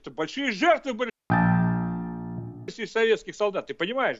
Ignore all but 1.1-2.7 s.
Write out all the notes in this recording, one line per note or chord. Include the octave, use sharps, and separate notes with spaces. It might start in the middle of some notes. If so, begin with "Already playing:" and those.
A#1 G5 A5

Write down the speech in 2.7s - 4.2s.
среди советских солдат, ты понимаешь,